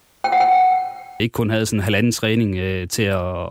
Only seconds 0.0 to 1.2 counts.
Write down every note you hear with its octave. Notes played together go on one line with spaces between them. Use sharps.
G5
F#5
G5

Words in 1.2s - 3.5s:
ikke kun havde sådan en halvanden træning, øh, til at,